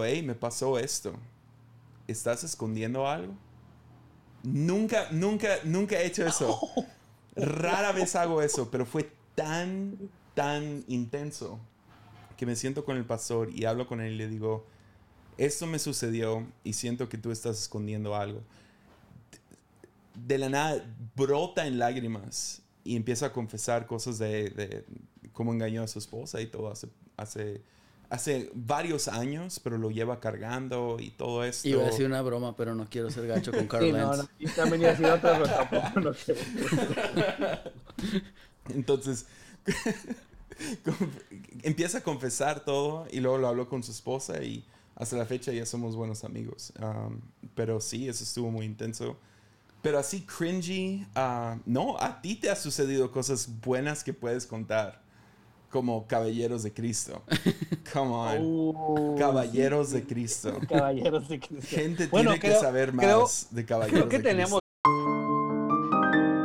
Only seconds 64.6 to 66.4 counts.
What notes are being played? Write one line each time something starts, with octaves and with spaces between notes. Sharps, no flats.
D3 C6
A3 D4
D3
A3 D4
D#3 D6
G3 C4 D#4 D#6
G6
D#3 A6